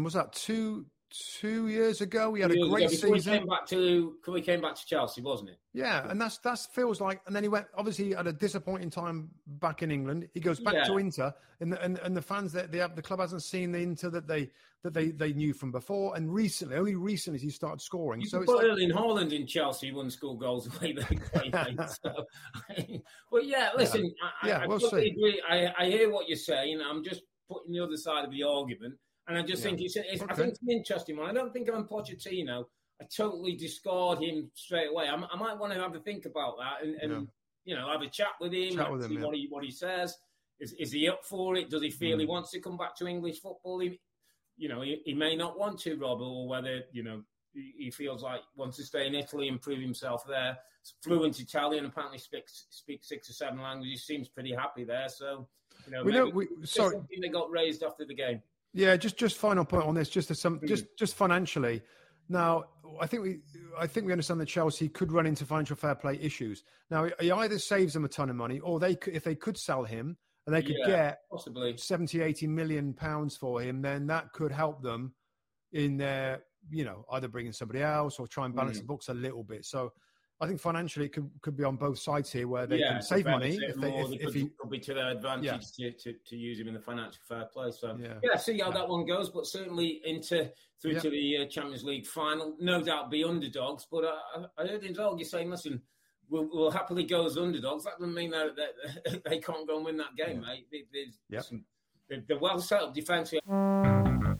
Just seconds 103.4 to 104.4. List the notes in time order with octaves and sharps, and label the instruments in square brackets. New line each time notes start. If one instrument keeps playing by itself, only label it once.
[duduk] G3
[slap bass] G#2 C3
B1 C3
G1 G2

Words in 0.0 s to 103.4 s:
Was that two? Two years ago. He had a great season. He came back to he came back to Chelsea, wasn't it? Yeah, and that's that's feels like. And then he went. Obviously, had a disappointing time back in England. He goes back yeah. to Inter, and the, and and the fans that they have, the club hasn't seen the Inter that they that they they knew from before. And recently, only recently, he started scoring. You so it's like, Erling Haaland in Chelsea, he wouldn't score goals the way they play. so, but yeah, listen, yeah, I, yeah I, we'll totally see. Agree. I, I hear what you're saying. I'm just putting the other side of the argument. And I just yeah. think it's, it's okay. I think it's an interesting one. I don't think I'm Pochettino. I totally discard him straight away. I, I might want to have a think about that and, and yeah. you know have a chat with him, chat with him see yeah. what he what he says. Is, is he up for it? Does he feel mm. he wants to come back to English football? He, you know, he, he may not want to, Rob, or whether you know he feels like wants to stay in Italy and prove himself there. fluent Italian, apparently speaks speaks six or seven languages. Seems pretty happy there. So you know, we know. We, sorry, they got raised after the game. Yeah, just just final point on this, just to some, mm. just just financially. Now, I think we, I think we understand that Chelsea could run into financial fair play issues. Now, he either saves them a ton of money, or they, could, if they could sell him and they could yeah, get possibly 70, 80 million pounds for him, then that could help them in their, you know, either bringing somebody else or try and balance mm. the books a little bit. So, I think financially it could, could be on both sides here where they yeah, can save money if they if, if could, he could be to their advantage yeah. to, to, to, use him in the financial fair play. So yeah, yeah see how that one goes, but certainly Inter through to the uh, Champions League final, no doubt be underdogs. But uh, I heard in you're saying, listen, we'll, we'll, happily go as underdogs. That doesn't mean that, that they can't go and win that game, mate. There's yep. some they're well set up defensively.